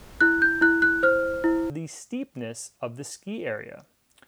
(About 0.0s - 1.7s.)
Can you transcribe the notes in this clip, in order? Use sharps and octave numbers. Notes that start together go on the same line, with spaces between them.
E4 F#6
G6
E4 F#6
F#6
C5 F6
E4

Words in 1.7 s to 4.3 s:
the steepness of the ski area.